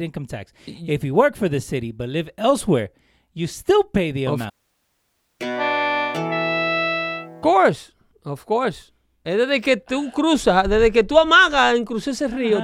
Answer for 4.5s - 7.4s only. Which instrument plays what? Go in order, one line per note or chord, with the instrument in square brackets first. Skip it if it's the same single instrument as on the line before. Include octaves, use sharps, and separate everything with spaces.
[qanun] B2 B3
[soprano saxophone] D4
[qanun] E3 A4
[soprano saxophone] E5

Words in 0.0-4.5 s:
income tax. If you work for the city but live elsewhere, you still pay the Of amount.